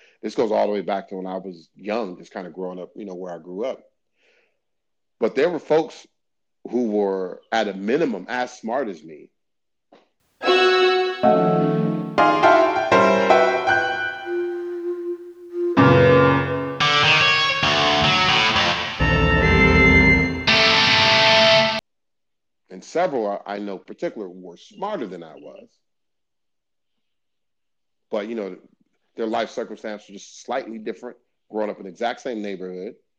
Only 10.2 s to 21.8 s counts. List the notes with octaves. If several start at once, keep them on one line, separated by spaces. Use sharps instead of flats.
F#4 F#5 E6 G#6
D#3 F3 A3 C#4 D#5 F5 F#5
D#4 G#4 D5 F5 C6
E4 F#4 F5 G5 A5 C6
G5
G3 C#4 E4 A#4 C5
F#4 B4 E5 G5
G5 F#6 G6
F4
F4
F#2 A#2 C#3 B4
D3
D#3
C#5
D2
F#3
A2
F2
A#1 D#2 E3 C4 D4 A4 A#5
E2 G3 C4 A#4 C7
A3 G4